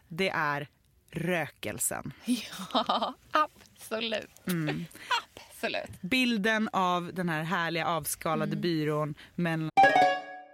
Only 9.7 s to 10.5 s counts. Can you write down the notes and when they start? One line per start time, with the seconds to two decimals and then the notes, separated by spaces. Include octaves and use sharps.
9.77 G5
9.83 C#5
9.89 D#5
9.95 F#5
10.01 C#5